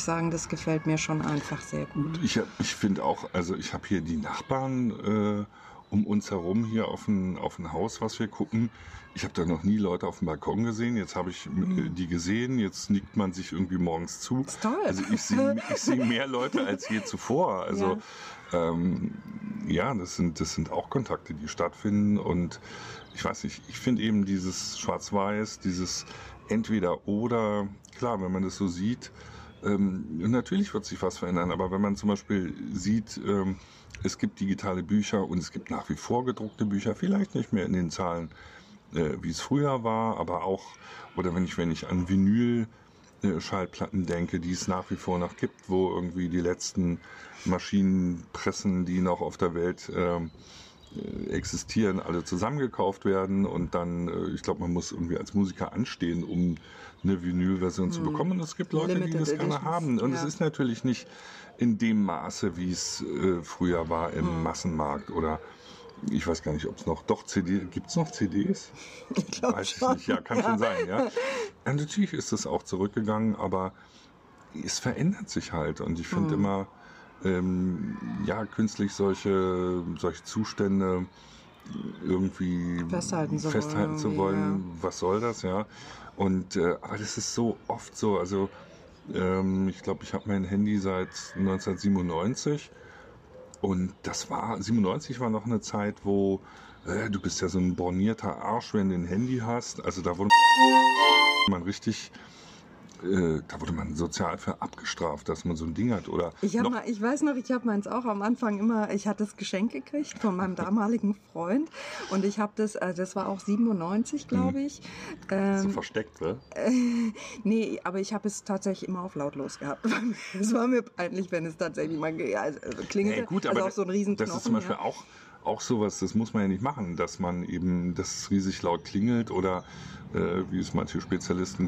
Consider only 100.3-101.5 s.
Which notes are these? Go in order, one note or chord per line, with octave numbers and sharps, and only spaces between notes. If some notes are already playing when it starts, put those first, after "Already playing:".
Already playing: A#5
C4 G4
D4 F4 A4 C6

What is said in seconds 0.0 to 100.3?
sagen, das gefällt mir schon einfach sehr gut. Ich, ich finde auch, also ich habe hier die Nachbarn äh, um uns herum hier auf ein, auf ein Haus, was wir gucken. Ich habe da noch nie Leute auf dem Balkon gesehen. Jetzt habe ich äh, die gesehen. Jetzt nickt man sich irgendwie morgens zu. ist toll. Also ich sehe ich sehe mehr Leute als je zuvor. Also ähm, ja, das sind, das sind auch Kontakte, die stattfinden. Und ich weiß nicht, ich finde eben dieses Schwarz-Weiß, dieses Entweder-Oder, klar, wenn man das so sieht, ähm, natürlich wird sich was verändern, aber wenn man zum Beispiel sieht, ähm, es gibt digitale Bücher und es gibt nach wie vor gedruckte Bücher, vielleicht nicht mehr in den Zahlen, äh, wie es früher war, aber auch, oder wenn ich, wenn ich an Vinyl äh, Schallplatten denke, die es nach wie vor noch gibt, wo irgendwie die letzten Maschinenpressen, die noch auf der Welt äh, existieren, alle zusammengekauft werden und dann, äh, ich glaube, man muss irgendwie als Musiker anstehen, um eine Vinylversion zu bekommen. Und es gibt Leute, die Limited das gerne Editions, haben. Und es ja. ist natürlich nicht in dem Maße, wie es äh, früher war im Massenmarkt oder ich weiß gar nicht, ob es noch, doch CD, gibt es noch CDs? Ich glaube Weiß ich nicht, ja, kann schon sein, ja. ja. Natürlich ist es auch zurückgegangen, aber es verändert sich halt und ich finde Mhm. immer, ähm, ja, künstlich solche, solche Zustände irgendwie Festhalten zu festhalten wollen, zu wollen. Was soll das, ja? Und äh, aber das ist so oft so. Also ähm, ich glaube, ich habe mein Handy seit 1997 und das war 97 war noch eine Zeit, wo äh, du bist ja so ein bornierter Arsch, wenn du ein Handy hast. Also da wurde